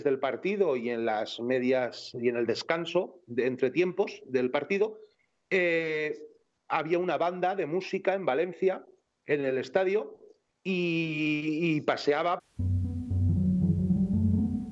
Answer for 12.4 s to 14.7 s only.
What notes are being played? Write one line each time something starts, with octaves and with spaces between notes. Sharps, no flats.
F#2 B3
B3
F#2 B3
E3
F#3
F#2 E3
F#3
F#3
G3
F#2 A3
A3
B3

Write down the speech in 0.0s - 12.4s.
del partido y en las medias y en el descanso de entre tiempos del partido eh, había una banda de música en Valencia en el estadio y, paseaba